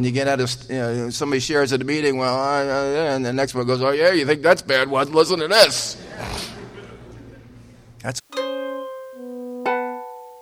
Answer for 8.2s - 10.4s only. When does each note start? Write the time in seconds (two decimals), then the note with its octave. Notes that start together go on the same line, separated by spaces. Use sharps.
8.32 C#4 C5 D#6
9.15 B3
9.66 B4 F#5 A5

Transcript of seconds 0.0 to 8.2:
you get out of, you know, somebody shares at a meeting, well, uh, and the next one goes, oh, yeah, you think that's bad? Well, listen to this. That's